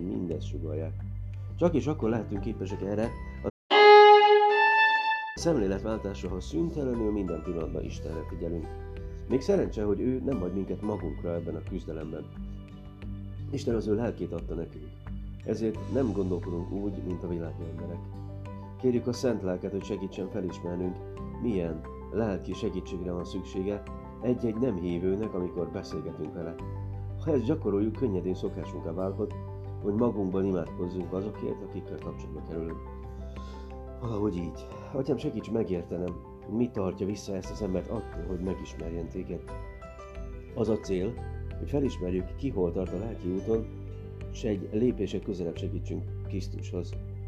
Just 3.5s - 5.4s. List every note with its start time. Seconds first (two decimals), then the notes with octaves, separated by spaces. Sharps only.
3.70 G#4
4.49 A5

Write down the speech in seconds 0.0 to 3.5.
mindezt sugalják. Csak és akkor lehetünk képesek erre a